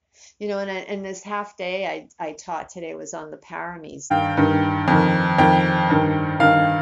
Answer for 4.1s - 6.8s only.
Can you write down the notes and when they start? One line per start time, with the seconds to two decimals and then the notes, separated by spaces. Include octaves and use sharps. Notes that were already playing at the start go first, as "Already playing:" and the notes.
Already playing: G2 D#3 F5 G5
4.37 G2 D#3
4.88 F2 D#3
5.38 F2 D#3 G5
5.90 G2 D#3
6.40 G2 D#3 F5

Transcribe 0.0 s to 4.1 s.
You know, and, and this half day I, I taught today was on the paramis,